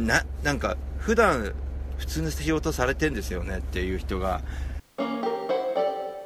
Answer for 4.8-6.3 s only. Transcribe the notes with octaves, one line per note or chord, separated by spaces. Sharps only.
E3 A#3 C#4
G4 A#4
E4 C5 F#5
G4 A4 D5 G5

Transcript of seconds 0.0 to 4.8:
な、なんか、普段普通の仕事されてんですよねっていう人が、